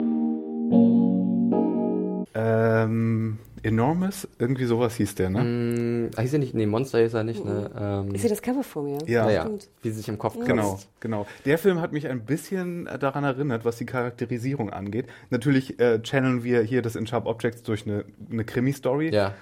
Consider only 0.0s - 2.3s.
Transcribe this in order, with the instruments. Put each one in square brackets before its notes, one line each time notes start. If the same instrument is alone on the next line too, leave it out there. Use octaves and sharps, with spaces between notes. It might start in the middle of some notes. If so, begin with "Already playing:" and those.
Already playing: [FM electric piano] A#3 D#4 G4
A#2 F#3 A#3 C#4
F#3 A#3 D#4 G#4